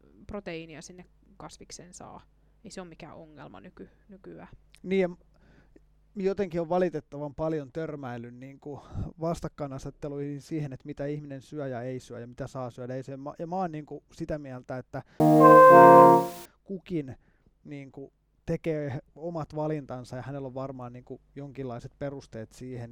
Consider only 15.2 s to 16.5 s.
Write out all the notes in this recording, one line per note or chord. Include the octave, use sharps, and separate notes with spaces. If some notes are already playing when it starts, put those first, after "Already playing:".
Already playing: D#3 A#3
C5
C#3 F3 A#3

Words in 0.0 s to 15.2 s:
proteiinia sinne kasvikseen saa ei se ole mikään ongelma nyky, nykyään. Niin jotenkin on valitettavan paljon törmäilyn niin kuin vastakkainasetteluihin siihen, että mitä ihminen syö ja ei syö ja mitä saa syödä. Ei syö. Ja mä oon niin kuin sitä mieltä, että